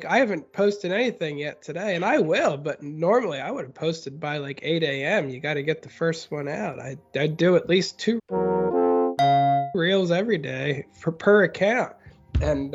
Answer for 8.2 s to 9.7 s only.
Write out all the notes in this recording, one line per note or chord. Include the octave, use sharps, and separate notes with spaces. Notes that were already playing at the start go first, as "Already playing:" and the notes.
E2 F#3 A#4
C4 F4 A4
C#3 F5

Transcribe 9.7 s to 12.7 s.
reels every day for per account, and